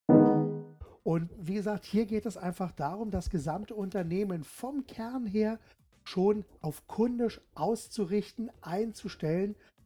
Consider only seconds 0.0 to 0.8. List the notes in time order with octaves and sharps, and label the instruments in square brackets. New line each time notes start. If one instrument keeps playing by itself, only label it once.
[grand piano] D#3 G#3 B3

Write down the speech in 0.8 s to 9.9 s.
Und wie gesagt, hier geht es einfach darum, das gesamte Unternehmen vom Kern her schon auf kundisch auszurichten, einzustellen.